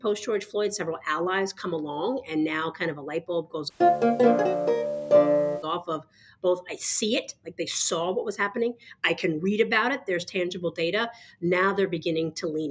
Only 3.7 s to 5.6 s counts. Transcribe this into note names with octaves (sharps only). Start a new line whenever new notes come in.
D2 F4
A#3
B3
D3 F3 A#3
G#4
F#4
D2 A#4
D3 F3 D5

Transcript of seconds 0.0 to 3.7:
post George Floyd several allies come along, and now kind of a light bulb goes